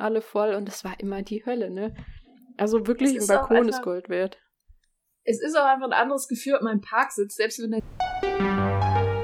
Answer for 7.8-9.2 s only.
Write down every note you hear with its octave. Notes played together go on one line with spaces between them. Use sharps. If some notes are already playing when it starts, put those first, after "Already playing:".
F#5
G4
G3
G2
G#5
A#4